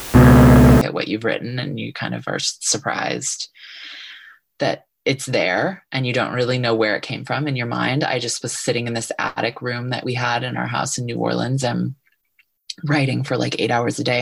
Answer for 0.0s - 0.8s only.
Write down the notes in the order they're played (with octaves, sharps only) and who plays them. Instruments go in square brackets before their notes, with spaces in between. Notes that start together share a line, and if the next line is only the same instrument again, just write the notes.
[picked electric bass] C#2 B2